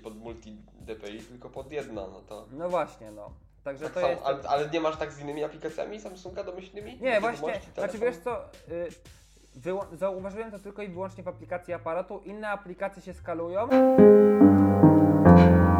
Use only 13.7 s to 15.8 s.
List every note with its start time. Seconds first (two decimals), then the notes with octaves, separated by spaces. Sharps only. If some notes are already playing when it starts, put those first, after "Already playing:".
Already playing: C4
13.98 G#3
14.41 G2
14.83 D#3
15.25 F2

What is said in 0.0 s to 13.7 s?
pod multi DPI, tylko pod jedno, no to... No właśnie, no. Także Tak to jest... ale, ale nie masz tak z innymi aplikacjami Samsunga domyślnymi? Nie, właśnie, znaczy wiesz co, y, wyłą- zauważyłem to tylko i wyłącznie w aplikacji aparatu, inne aplikacje się skalują.